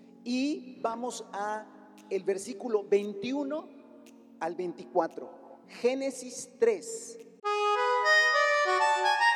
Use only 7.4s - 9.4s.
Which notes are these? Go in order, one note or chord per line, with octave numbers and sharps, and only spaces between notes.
G#4
B4
D#5
D5
F#4
A5
G#5
A#5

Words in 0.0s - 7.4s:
Y vamos a el versículo 21 al 24. Génesis 3,